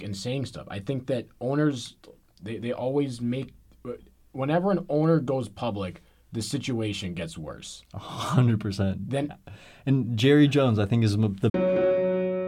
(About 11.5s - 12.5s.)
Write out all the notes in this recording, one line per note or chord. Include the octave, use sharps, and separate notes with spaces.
F#3
F#3